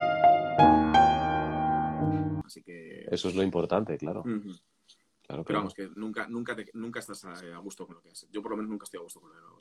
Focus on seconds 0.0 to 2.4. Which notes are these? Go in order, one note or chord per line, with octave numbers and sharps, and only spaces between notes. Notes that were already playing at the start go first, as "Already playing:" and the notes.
Already playing: D#3 D#5 F5
F5
D#2 D#3 G#5
G5
G2 D#3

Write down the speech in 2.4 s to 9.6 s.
Así que. Eso es lo importante, claro. claro pero vamos, que nunca, nunca, nunca estás a, gusto con lo que haces. Yo por lo menos nunca estoy a gusto con lo que hago.